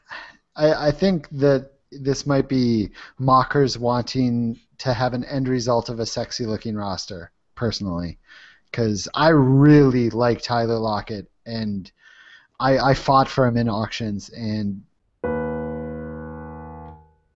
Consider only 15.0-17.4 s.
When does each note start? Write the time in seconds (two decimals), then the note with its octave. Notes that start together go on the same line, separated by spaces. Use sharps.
15.24 D#2 B4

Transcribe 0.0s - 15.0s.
I, I think that this might be mockers wanting to have an end result of a sexy looking roster, personally. Because I really like Tyler Lockett and I, I fought for him in auctions and